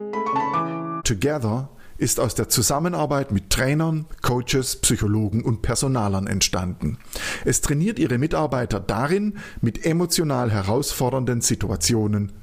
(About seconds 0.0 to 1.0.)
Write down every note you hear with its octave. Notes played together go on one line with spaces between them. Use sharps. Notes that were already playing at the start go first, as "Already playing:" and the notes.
Already playing: G#3
A3 B5
C#6
C#3 A5
B5
E3 D6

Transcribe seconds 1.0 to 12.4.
Together ist aus der Zusammenarbeit mit Trainern, Coaches, Psychologen und Personalern entstanden. Es trainiert ihre Mitarbeiter darin, mit emotional herausfordernden Situationen